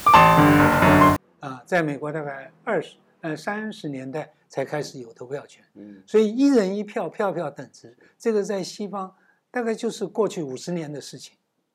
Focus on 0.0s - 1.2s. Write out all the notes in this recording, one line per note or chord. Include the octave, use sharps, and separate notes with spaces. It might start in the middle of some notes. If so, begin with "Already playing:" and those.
D6
A1 A5 C6
G2 D3
F#1
F#2 D3
C6